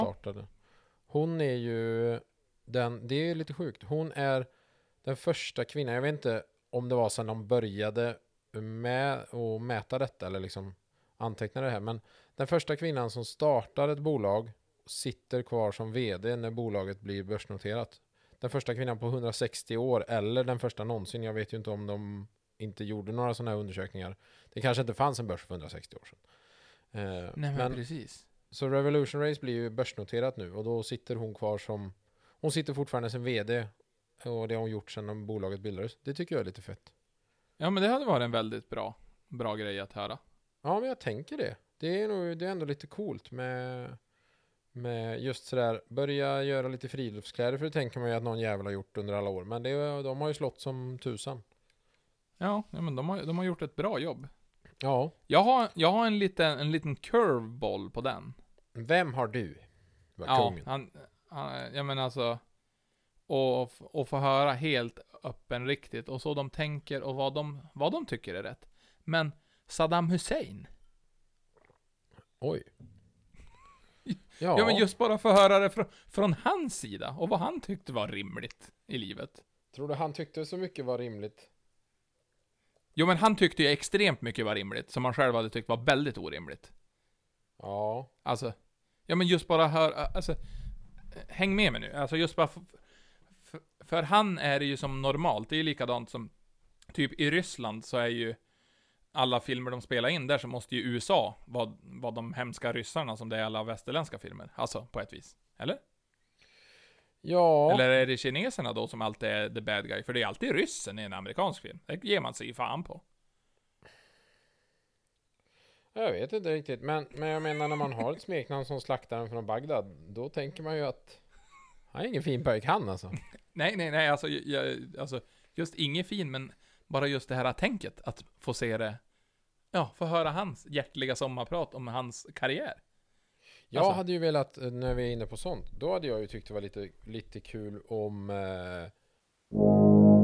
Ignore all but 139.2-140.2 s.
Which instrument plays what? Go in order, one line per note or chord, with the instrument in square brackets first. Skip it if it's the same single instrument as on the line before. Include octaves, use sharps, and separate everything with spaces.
[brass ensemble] G#1 G#2 G#3